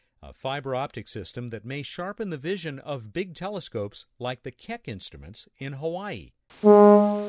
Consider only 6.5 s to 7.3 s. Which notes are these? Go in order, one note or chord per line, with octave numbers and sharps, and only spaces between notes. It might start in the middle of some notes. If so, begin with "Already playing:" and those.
G#3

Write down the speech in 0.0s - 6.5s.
a fiber optic system that may sharpen the vision of big telescopes like the Keck instruments in Hawaii.